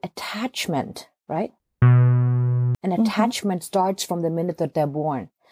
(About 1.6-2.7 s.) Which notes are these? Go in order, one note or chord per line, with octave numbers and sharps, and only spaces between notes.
B2